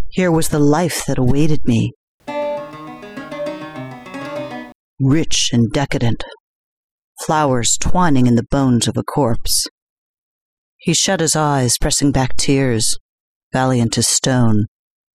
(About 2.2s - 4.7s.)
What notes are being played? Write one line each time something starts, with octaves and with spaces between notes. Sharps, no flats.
B3 D4
G#3
D#3
D#3
B3
G#3
D#3 C#4
D#3 D4
F#3 D#4
D#3
C3
B3
F#3
C#4
D#3 D4
C3 D#4
B3